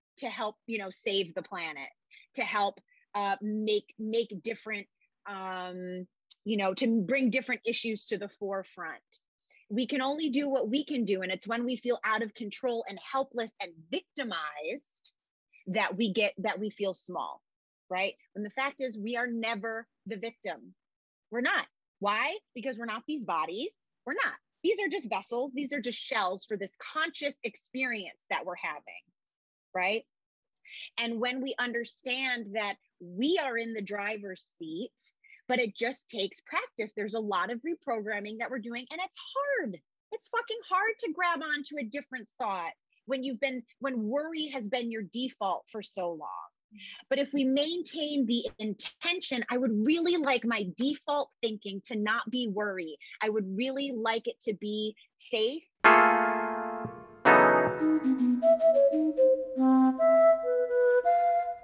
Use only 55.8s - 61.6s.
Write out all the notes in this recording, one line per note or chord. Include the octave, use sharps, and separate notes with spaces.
A3 A#3 F4 G#4 A4
C#3 E3 F#3 B3 D#4 A4
D#4
C4
B3
E5
E5
C#5
D#4
C5
C4
E5
B4
B4
F5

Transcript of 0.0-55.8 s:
to help, you know, save the planet, to help uh, make make different, um, you know, to bring different issues to the forefront. We can only do what we can do, and it's when we feel out of control and helpless and victimized that we get that we feel small, right? When the fact is, we are never the victim. We're not. Why? Because we're not these bodies. We're not. These are just vessels. These are just shells for this conscious experience that we're having, right? And when we understand that we are in the driver's seat, but it just takes practice, there's a lot of reprogramming that we're doing, and it's hard. It's fucking hard to grab onto a different thought when you've been, when worry has been your default for so long. But if we maintain the intention, I would really like my default thinking to not be worry. I would really like it to be faith